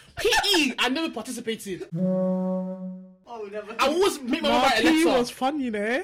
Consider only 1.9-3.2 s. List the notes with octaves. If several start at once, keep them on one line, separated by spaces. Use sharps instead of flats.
E3
F#3